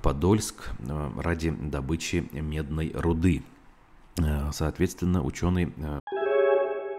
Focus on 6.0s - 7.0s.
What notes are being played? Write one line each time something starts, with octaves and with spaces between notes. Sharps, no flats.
G4 G#4 C#5 E5 G#5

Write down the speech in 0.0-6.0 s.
Подольск э, ради добычи медной руды. Э, соответственно, ученый э,